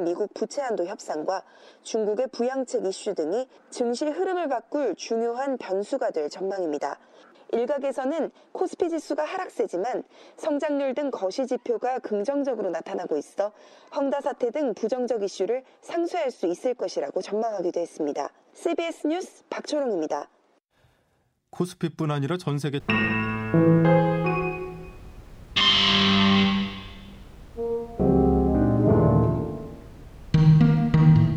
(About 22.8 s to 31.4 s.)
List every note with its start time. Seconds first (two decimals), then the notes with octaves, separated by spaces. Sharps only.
22.89 A2 A#6 E7
23.54 E3
23.84 G#4 C5
24.24 F#4 D#7
25.57 G2 C6
27.57 A#3
27.99 C#2 F3 F#3 G#3 C4 G4
28.55 A#2 D4 D#4
28.86 A1 D#2 A#2 D3 E3 A3 D4
30.34 D#3
30.61 A#3
30.94 D#3
31.16 A2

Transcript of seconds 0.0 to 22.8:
미국 부채 한도 협상과 중국의 부양책 이슈 등이 증시 흐름을 바꿀 중요한 변수가 될 전망입니다. 일각에서는 코스피 지수가 하락세지만 성장률 등 거시 지표가 긍정적으로 나타나고 있어 헝다 사태 등 부정적 이슈를 상쇄할 수 있을 것이라고 전망하기도 했습니다. CBS 뉴스 박초롱입니다. 코스피뿐 아니라 전 세계